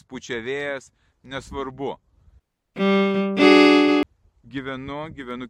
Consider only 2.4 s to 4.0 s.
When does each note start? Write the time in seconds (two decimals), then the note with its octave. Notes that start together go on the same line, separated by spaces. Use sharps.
2.77 G3
3.37 D4 F#4 G#4